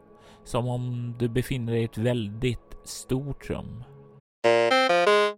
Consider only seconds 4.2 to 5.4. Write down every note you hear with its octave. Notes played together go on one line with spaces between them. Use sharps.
A#2
C4
F3
G#3